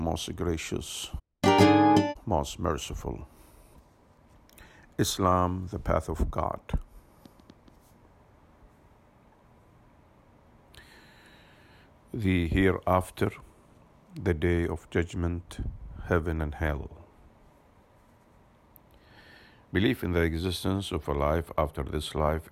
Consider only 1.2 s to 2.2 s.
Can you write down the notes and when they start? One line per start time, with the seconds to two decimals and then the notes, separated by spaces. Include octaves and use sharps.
1.44 D4 G4 A#4
1.58 G#2 D3 D4 G#4 G#5
1.96 D4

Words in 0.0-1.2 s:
most gracious,